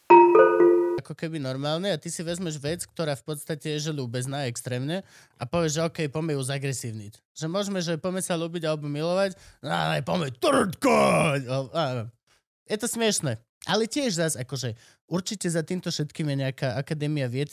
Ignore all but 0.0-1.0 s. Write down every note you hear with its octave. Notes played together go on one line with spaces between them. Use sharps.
F4 A#5
A4 C5
F4